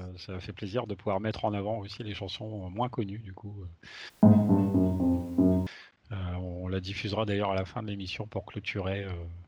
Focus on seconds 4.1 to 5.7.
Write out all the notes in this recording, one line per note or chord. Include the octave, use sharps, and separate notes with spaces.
G#2
G2
F#2
F2
F#2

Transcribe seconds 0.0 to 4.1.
ça fait plaisir de pouvoir mettre en avant aussi les chansons moins connues. Du coup, euh,